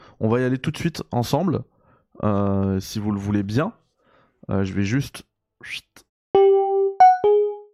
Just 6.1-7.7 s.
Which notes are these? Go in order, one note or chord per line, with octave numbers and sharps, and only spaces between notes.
G4
F#5
G#4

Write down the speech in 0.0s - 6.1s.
On va y aller tout de suite ensemble si vous le voulez bien. Je vais juste